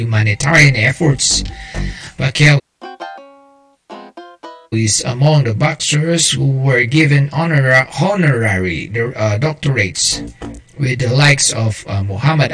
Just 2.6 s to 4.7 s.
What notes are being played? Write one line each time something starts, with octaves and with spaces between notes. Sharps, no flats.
C4 F#4 G5
C5 D#5 F5 G5 A5
C#4
F3 G#3 A3 B3 C4
F4 C5
E4 B4 D#5